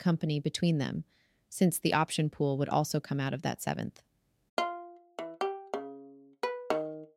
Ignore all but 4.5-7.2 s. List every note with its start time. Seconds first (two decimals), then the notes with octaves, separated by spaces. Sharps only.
4.58 F4
5.19 E3
5.41 G4
5.74 C#3
6.43 B4
6.70 D#3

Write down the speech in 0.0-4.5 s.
company between them, since the option pool would also come out of that seventh.